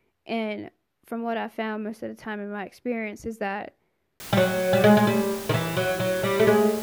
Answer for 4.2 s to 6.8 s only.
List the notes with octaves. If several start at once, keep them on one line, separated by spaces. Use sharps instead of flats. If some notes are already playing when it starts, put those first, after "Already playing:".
G3
F#3
G3
G#3
G#3
G3
D#3
E3
F#3
F#3
G3
A3
G#3